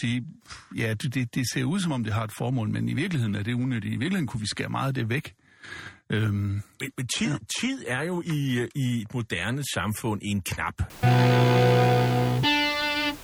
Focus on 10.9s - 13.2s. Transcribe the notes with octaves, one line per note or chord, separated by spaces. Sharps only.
B1 B2 F3 B3
D4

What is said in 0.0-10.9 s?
sige, ja, det, det, ser ud som om det har et formål, men i virkeligheden er det unødigt. I virkeligheden kunne vi skære meget af det væk. Øhm, Men, tid, ja. tid er jo i, i et moderne samfund en knap